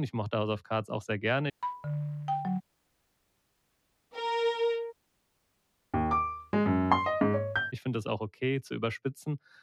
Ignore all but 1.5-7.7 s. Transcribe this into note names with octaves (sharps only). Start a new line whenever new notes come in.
B5
D3
G5
F#3
A#4
D#2
D6
G#3
F#2
C6
D#5
G#2
C#5
G6